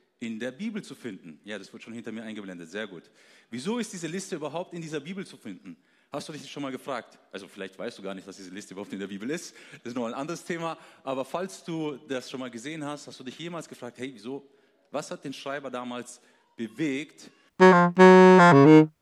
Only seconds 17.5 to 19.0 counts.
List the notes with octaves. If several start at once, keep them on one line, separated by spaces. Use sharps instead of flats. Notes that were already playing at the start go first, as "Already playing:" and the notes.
F#3
F3
F#3
F3
C#3
D#3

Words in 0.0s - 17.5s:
in der Bibel zu finden? Ja, das wird schon hinter mir eingeblendet, sehr gut. Wieso ist diese Liste überhaupt in dieser Bibel zu finden? Hast du dich schon mal gefragt? Also vielleicht weißt du gar nicht, dass diese Liste überhaupt in der Bibel ist. Das ist noch ein anderes Thema. Aber falls du das schon mal gesehen hast, hast du dich jemals gefragt, hey, wieso? Was hat den Schreiber damals bewegt,